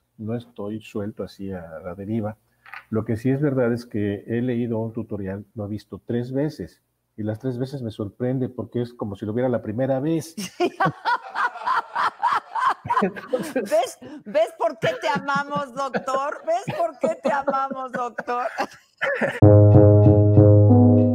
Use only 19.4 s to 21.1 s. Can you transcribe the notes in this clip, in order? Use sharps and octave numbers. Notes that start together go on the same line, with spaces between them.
G#2
G#2
G#2
G#2
B3